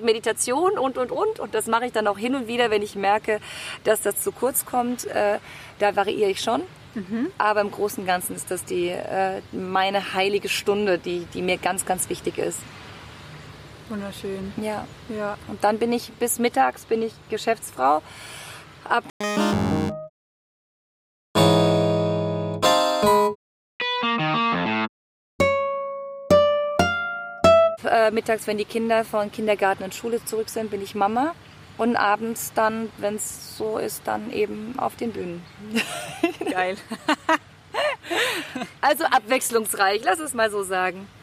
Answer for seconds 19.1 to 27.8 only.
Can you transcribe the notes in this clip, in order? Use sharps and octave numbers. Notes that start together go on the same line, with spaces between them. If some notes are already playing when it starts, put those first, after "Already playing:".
G#3 D#5
G#3 D4 D#4 F4
A1 F#2
D#3
D#5
G#2 E3 D#4 C#5
C4 D#4 G4 C5 F5 A5
G#3 B5
B4
A#3
D#3
A#3
F2
A2
C#5
D5
F5
E5